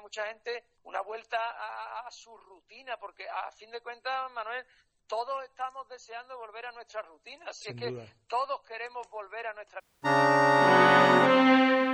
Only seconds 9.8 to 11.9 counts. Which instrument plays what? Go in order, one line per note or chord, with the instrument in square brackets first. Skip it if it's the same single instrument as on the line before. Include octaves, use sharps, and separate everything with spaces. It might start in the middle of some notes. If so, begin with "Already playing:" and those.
[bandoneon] C#3 D4 A#5
[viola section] F#3 B3
C4